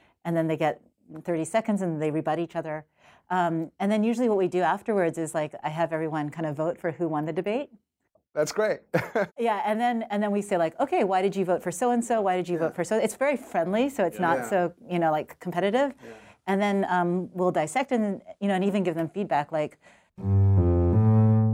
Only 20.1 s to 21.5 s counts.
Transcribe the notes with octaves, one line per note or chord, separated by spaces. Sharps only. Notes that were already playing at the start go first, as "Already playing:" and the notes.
G2
F2
A2